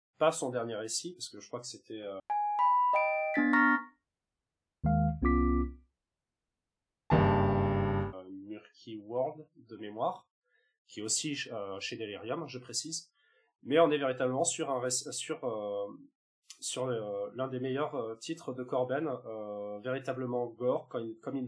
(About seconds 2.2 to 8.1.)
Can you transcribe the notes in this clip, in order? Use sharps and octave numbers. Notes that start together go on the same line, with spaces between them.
G#5
B5
D#5 G5 D7
B3 D4 A6 B6
A#5 C#6 F6 A6 A#6
D#2 D#3 G#3 F5
C2 B3 C#4 F4 D6 B6
F#1 G2 A5